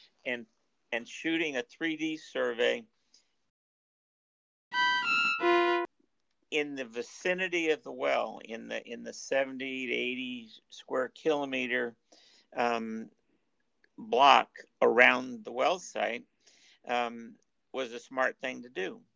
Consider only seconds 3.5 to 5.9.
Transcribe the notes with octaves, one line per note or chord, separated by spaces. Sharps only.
B5 G6
E6 F6
F4 B4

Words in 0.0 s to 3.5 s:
And and shooting a 3D survey